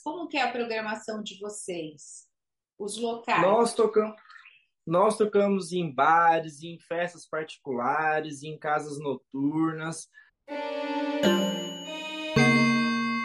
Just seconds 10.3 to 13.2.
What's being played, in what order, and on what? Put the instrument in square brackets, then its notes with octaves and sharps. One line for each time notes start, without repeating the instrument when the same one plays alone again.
[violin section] C#4 D4 A#4
[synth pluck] F3 G3 F4 [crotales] F#7
[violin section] D#4 D#6
[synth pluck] C#3 B3 [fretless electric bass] A#3 [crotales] C#6 G6 C7